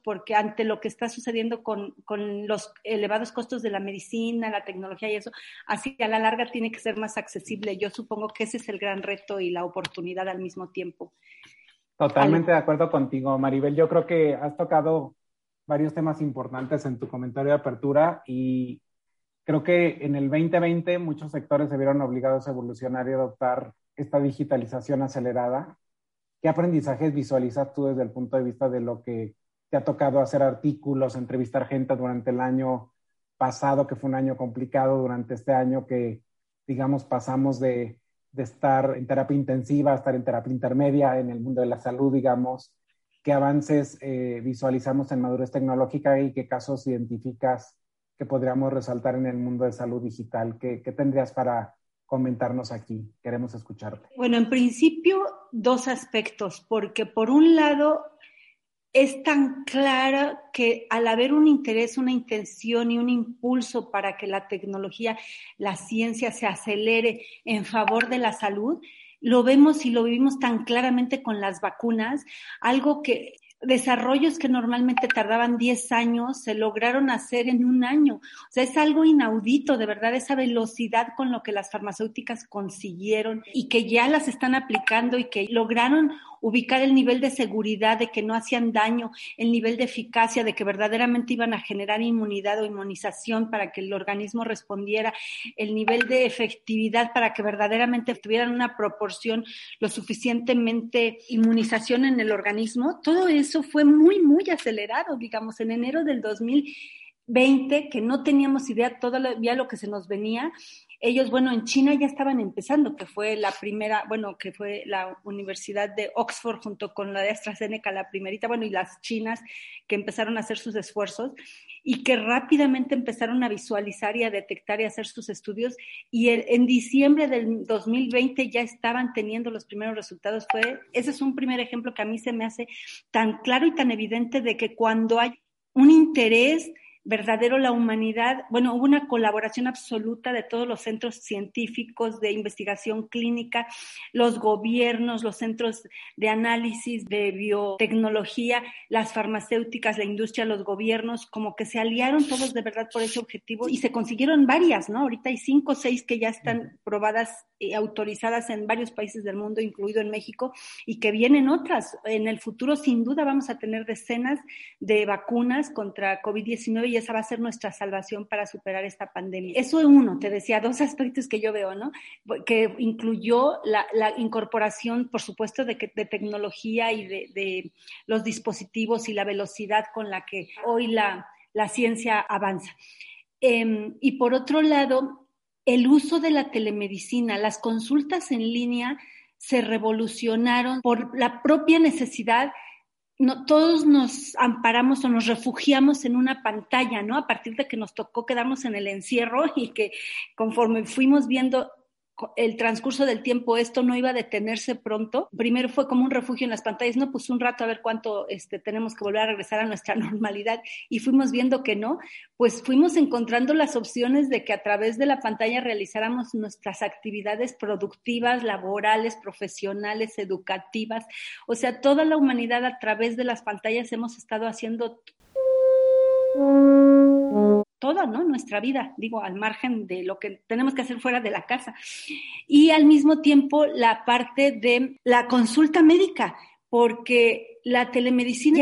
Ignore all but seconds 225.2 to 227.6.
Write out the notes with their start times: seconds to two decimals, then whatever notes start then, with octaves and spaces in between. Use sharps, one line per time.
225.37 C5
226.37 C#4
227.32 G#3